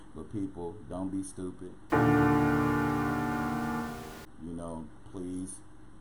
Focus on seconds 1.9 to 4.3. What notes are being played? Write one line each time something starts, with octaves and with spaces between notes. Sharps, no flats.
D#2 A#2 D3